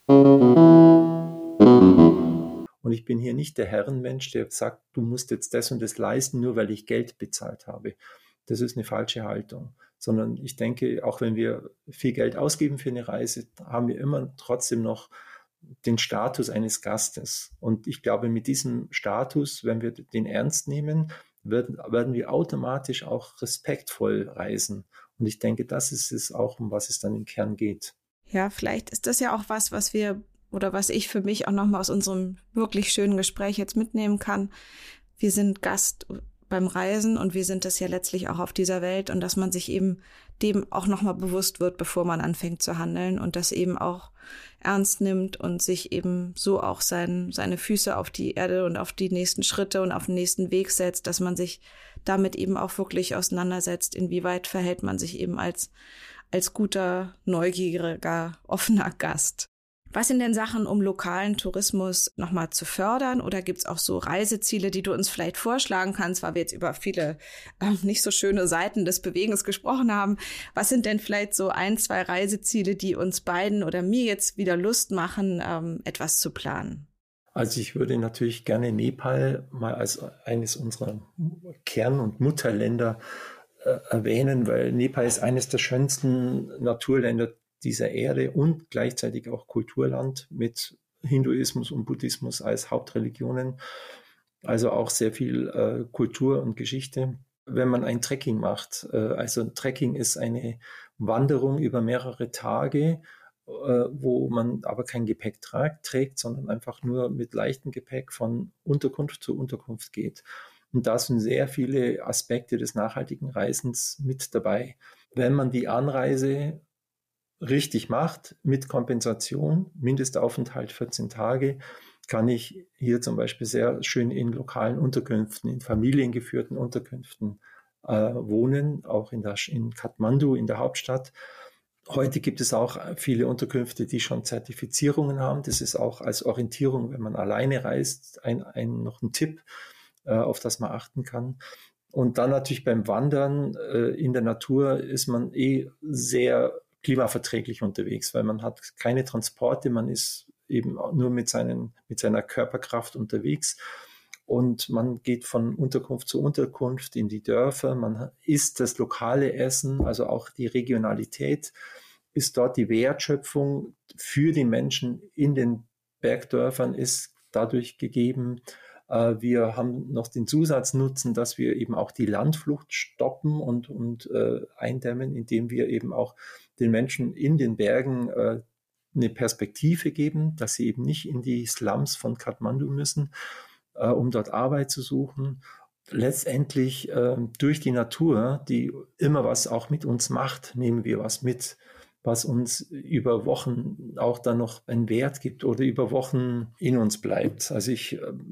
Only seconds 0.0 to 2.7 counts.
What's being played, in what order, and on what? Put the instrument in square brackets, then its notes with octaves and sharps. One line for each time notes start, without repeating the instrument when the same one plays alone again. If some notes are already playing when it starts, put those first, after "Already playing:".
[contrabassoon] C#3
C#3
B2
E3
G#2
B2
F#2
E2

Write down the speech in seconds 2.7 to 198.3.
und ich bin hier nicht der Herrenmensch, der sagt, du musst jetzt das und das leisten, nur weil ich Geld bezahlt habe. Das ist eine falsche Haltung sondern ich denke, auch wenn wir viel Geld ausgeben für eine Reise, haben wir immer trotzdem noch den Status eines Gastes. Und ich glaube, mit diesem Status, wenn wir den ernst nehmen, werden, werden wir automatisch auch respektvoll reisen. Und ich denke, das ist es auch, um was es dann im Kern geht. Ja, vielleicht ist das ja auch was, was wir oder was ich für mich auch nochmal aus unserem wirklich schönen Gespräch jetzt mitnehmen kann. Wir sind Gast beim Reisen und wir sind das ja letztlich auch auf dieser Welt und dass man sich eben dem auch nochmal bewusst wird, bevor man anfängt zu handeln und das eben auch ernst nimmt und sich eben so auch sein, seine Füße auf die Erde und auf die nächsten Schritte und auf den nächsten Weg setzt, dass man sich damit eben auch wirklich auseinandersetzt, inwieweit verhält man sich eben als, als guter, neugieriger, offener Gast. Was sind denn Sachen, um lokalen Tourismus nochmal zu fördern? Oder gibt's auch so Reiseziele, die du uns vielleicht vorschlagen kannst, weil wir jetzt über viele äh, nicht so schöne Seiten des Bewegens gesprochen haben? Was sind denn vielleicht so ein, zwei Reiseziele, die uns beiden oder mir jetzt wieder Lust machen, ähm, etwas zu planen? Also ich würde natürlich gerne Nepal mal als eines unserer Kern- und Mutterländer äh, erwähnen, weil Nepal ist eines der schönsten Naturländer dieser Erde und gleichzeitig auch Kulturland mit Hinduismus und Buddhismus als Hauptreligionen. Also auch sehr viel äh, Kultur und Geschichte. Wenn man ein Trekking macht, äh, also Trekking ist eine Wanderung über mehrere Tage, äh, wo man aber kein Gepäck tragt, trägt, sondern einfach nur mit leichtem Gepäck von Unterkunft zu Unterkunft geht. Und da sind sehr viele Aspekte des nachhaltigen Reisens mit dabei. Wenn man die Anreise richtig macht, mit Kompensation, Mindestaufenthalt 14 Tage, kann ich hier zum Beispiel sehr schön in lokalen Unterkünften, in familiengeführten Unterkünften äh, wohnen, auch in, der, in Kathmandu, in der Hauptstadt. Heute gibt es auch viele Unterkünfte, die schon Zertifizierungen haben. Das ist auch als Orientierung, wenn man alleine reist, ein, ein noch ein Tipp, äh, auf das man achten kann. Und dann natürlich beim Wandern äh, in der Natur ist man eh sehr klimaverträglich unterwegs, weil man hat keine Transporte, man ist eben nur mit, seinen, mit seiner Körperkraft unterwegs und man geht von Unterkunft zu Unterkunft in die Dörfer, man isst das lokale Essen, also auch die Regionalität ist dort die Wertschöpfung für die Menschen in den Bergdörfern ist dadurch gegeben. Äh, wir haben noch den Zusatznutzen, dass wir eben auch die Landflucht stoppen und, und äh, eindämmen, indem wir eben auch den Menschen in den Bergen äh, eine Perspektive geben, dass sie eben nicht in die Slums von Kathmandu müssen, äh, um dort Arbeit zu suchen. Letztendlich äh, durch die Natur, die immer was auch mit uns macht, nehmen wir was mit was uns über Wochen auch dann noch einen Wert gibt oder über Wochen in uns bleibt. Also ich äh,